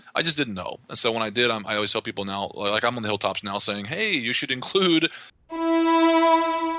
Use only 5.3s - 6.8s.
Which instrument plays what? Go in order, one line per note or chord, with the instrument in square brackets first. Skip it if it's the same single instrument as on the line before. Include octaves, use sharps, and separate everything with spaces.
[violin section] E4